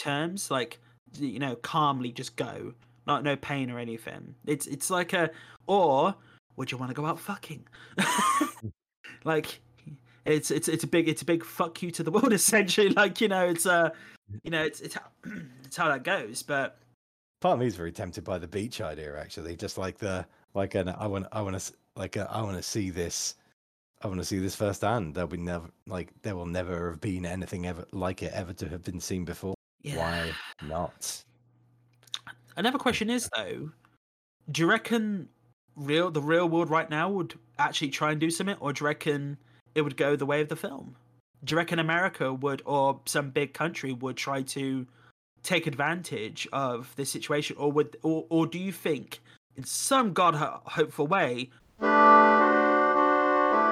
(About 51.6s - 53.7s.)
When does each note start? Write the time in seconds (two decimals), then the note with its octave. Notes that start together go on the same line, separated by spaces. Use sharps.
51.81 A3 D4 G4 B4
52.38 D4 F#4 C5
52.94 D4 F#4 C5
53.51 A3 E4 G4 B4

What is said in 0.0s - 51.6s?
terms, like you know, calmly just go, not no pain or anything. It's it's like a, or would you want to go out fucking, like. It's it's it's a big it's a big fuck you to the world essentially like you know it's uh you know it's it's how, it's how that goes but Part of me is very tempted by the beach idea, actually. Just like the like an I want I want to like a, I want to see this. I want to see this firsthand. There'll be never like there will never have been anything ever like it ever to have been seen before. yeah Why not? another question is though do you reckon real the real world right now would actually try and do something or do you reckon it would go the way of the film do you reckon america would or some big country would try to take advantage of this situation or would or, or do you think in some god hopeful way